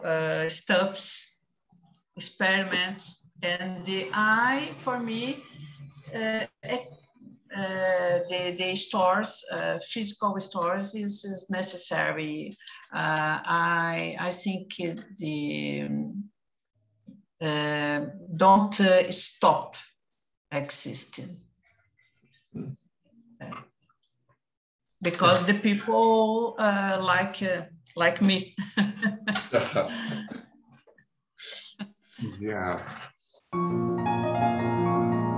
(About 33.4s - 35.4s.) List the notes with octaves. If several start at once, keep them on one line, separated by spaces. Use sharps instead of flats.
F3 C#6
A#2
A#2
A#5
A#2 G#5
A#2 D#5
F5
A#2 G#5
A#2 A#5
F3
C#6
A#2
G#3 A#5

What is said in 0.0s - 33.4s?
uh, stuffs experiments. And the eye for me uh, uh, the, the stores uh, physical stores is, is necessary. Uh, I, I think the uh, don't uh, stop existing. Uh, because the people uh, like uh, like me yeah.